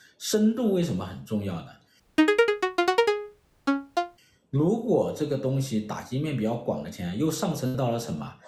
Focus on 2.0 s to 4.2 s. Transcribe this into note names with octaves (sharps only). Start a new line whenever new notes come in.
D#4
G#4
A#4
G#4
F#4
F4
F#4
A#4
G#4
C#4
F4